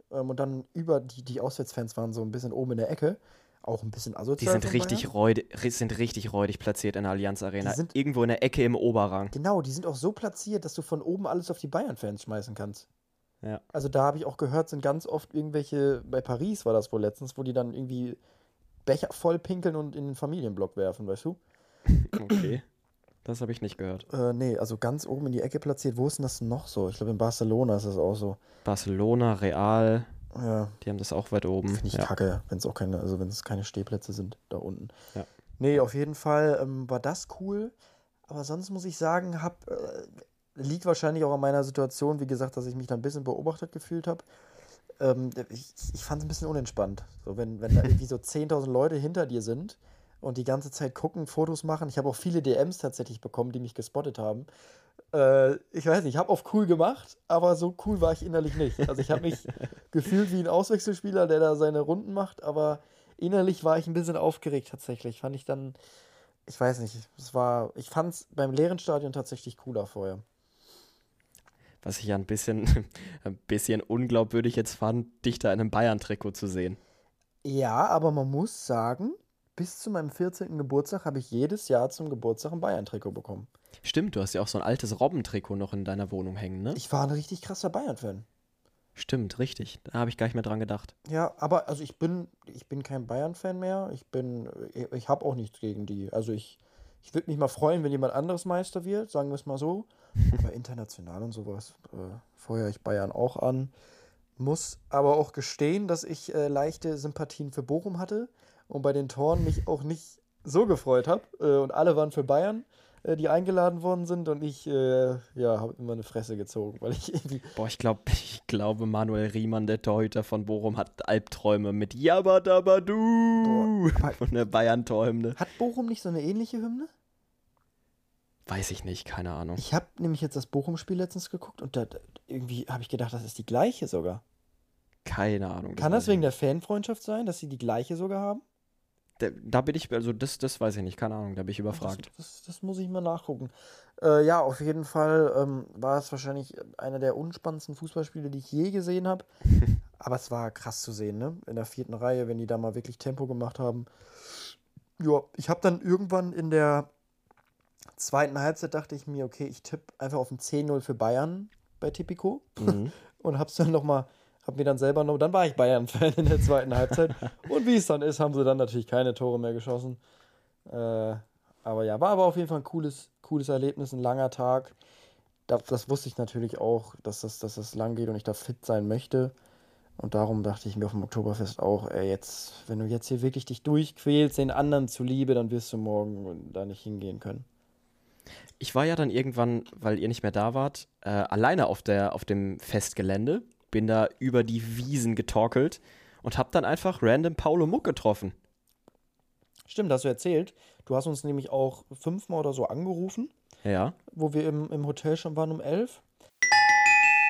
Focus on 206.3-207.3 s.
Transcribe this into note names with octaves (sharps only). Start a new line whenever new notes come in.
B6
G#5 A6
B6
G#5 D#7
E7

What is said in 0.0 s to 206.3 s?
Ähm, und dann über die, die Auswärtsfans waren so ein bisschen oben in der Ecke. Auch ein bisschen die asozial. sind von richtig, räudig, sind richtig räudig platziert in der Allianz Arena. Die sind- Irgendwo in der Ecke im Oberrang. Genau, die sind auch so platziert, dass du von oben alles auf die Bayern-Fans schmeißen kannst. Ja. Also da habe ich auch gehört, sind ganz oft irgendwelche, bei Paris war das wohl letztens, wo die dann irgendwie Becher voll pinkeln und in den Familienblock werfen, weißt du? Okay. Das habe ich nicht gehört. Äh, nee, also ganz oben in die Ecke platziert. Wo ist denn das noch so? Ich glaube, in Barcelona ist das auch so. Barcelona, Real, Ja, die haben das auch weit oben. finde ich ja. kacke, wenn es auch keine, also wenn es keine Stehplätze sind da unten. Ja. Nee, auf jeden Fall ähm, war das cool. Aber sonst muss ich sagen, hab, äh, liegt wahrscheinlich auch an meiner Situation, wie gesagt, dass ich mich da ein bisschen beobachtet gefühlt habe. Ähm, ich ich fand es ein bisschen unentspannt. So, wenn, wenn da irgendwie so 10.000 Leute hinter dir sind und die ganze Zeit gucken, Fotos machen. Ich habe auch viele DMs tatsächlich bekommen, die mich gespottet haben. Äh, ich weiß nicht, ich habe auf cool gemacht, aber so cool war ich innerlich nicht. Also ich habe mich gefühlt wie ein Auswechselspieler, der da seine Runden macht, aber innerlich war ich ein bisschen aufgeregt tatsächlich. Fand ich dann, ich weiß nicht, es war, ich fand es beim leeren Stadion tatsächlich cooler vorher. Was ich ja ein bisschen, ein bisschen unglaubwürdig jetzt fand, dich da in einem Bayern-Trikot zu sehen. Ja, aber man muss sagen, bis zu meinem 14. Geburtstag habe ich jedes Jahr zum Geburtstag ein Bayern-Trikot bekommen. Stimmt, du hast ja auch so ein altes Robben-Trikot noch in deiner Wohnung hängen, ne? Ich war ein richtig krasser Bayern-Fan. Stimmt, richtig. Da habe ich gar nicht mehr dran gedacht. Ja, aber also ich bin, ich bin kein Bayern-Fan mehr. Ich bin, ich, ich habe auch nichts gegen die. Also ich, ich würde mich mal freuen, wenn jemand anderes Meister wird, sagen wir es mal so. Aber international und sowas äh, feuere ich Bayern auch an. Muss aber auch gestehen, dass ich äh, leichte Sympathien für Bochum hatte und bei den Toren mich auch nicht so gefreut habe. Äh, und alle waren für Bayern, äh, die eingeladen worden sind. Und ich, äh, ja, habe immer eine Fresse gezogen, weil ich irgendwie. Boah, ich glaube, ich glaube, Manuel Riemann, der Torhüter von Bochum, hat Albträume mit Jabadabadu von der Bayern-Torhymne. Hat Bochum nicht so eine ähnliche Hymne? Weiß ich nicht, keine Ahnung. Ich habe nämlich jetzt das Bochum-Spiel letztens geguckt und da, irgendwie habe ich gedacht, das ist die gleiche sogar. Keine Ahnung. Kann das wegen der Fanfreundschaft sein, dass sie die gleiche sogar haben? Da, da, bin ich, also das, das weiß ich nicht, keine Ahnung, da bin ich überfragt. Das, das, das muss ich mal nachgucken. Äh, ja, auf jeden Fall ähm, war es wahrscheinlich einer der unspannendsten Fußballspiele, die ich je gesehen habe. Aber es war krass zu sehen, ne? In der vierten Reihe, wenn die da mal wirklich Tempo gemacht haben. Ja, ich habe dann irgendwann in der zweiten Halbzeit dachte ich mir, okay, ich tippe einfach auf ein 10-0 für Bayern bei Tipico mhm. und hab's dann noch mal hab mir dann selber noch, dann war ich Bayern-Fan in der zweiten Halbzeit. Und wie es dann ist, haben sie dann natürlich keine Tore mehr geschossen. Äh, aber ja, war aber auf jeden Fall ein cooles, cooles Erlebnis, ein langer Tag. Das, das wusste ich natürlich auch, dass das, dass das lang geht und ich da fit sein möchte. Und darum dachte ich mir auf dem Oktoberfest auch, ey, jetzt, wenn du jetzt hier wirklich dich durchquälst, den anderen zuliebe, dann wirst du morgen da nicht hingehen können. Ich war ja dann irgendwann, weil ihr nicht mehr da wart, äh, alleine auf, der, auf dem Festgelände bin da über die Wiesen getorkelt und hab dann einfach random Paulo Muck getroffen. Stimmt, hast du erzählt. Du hast uns nämlich auch fünfmal oder so angerufen. Ja. Wo wir im, im Hotel schon waren um elf.